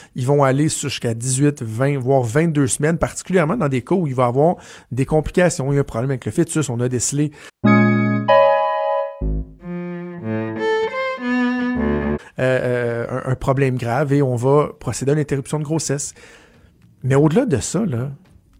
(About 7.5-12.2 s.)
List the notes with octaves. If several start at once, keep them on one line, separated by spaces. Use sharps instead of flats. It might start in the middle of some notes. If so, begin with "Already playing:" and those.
A#2 G#3 C#4 D#6 G#6 C#7
C#5 D#5 G#5 B5
G#1
F3
A2
A4
C5
B3
D2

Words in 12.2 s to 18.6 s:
un, un, problème grave et on va procéder à une interruption de grossesse. Mais au-delà de ça, là,